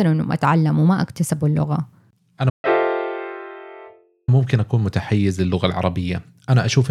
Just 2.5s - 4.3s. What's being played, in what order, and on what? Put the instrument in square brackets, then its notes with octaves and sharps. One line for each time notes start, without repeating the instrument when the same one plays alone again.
[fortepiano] F4 G4 A4 C5 D#5 E5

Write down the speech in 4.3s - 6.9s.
ممكن أكون متحيز للغة العربية. أنا أشوف